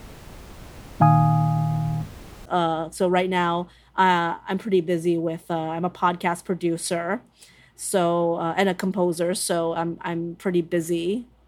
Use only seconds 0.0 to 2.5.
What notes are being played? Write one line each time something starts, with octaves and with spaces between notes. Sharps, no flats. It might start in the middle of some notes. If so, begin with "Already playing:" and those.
A#2 D#3 F5 G#5 D#6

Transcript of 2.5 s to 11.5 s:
Uh, so right now, uh, I'm pretty busy with, uh, I'm a podcast producer so uh, and a composer. So I'm, I'm pretty busy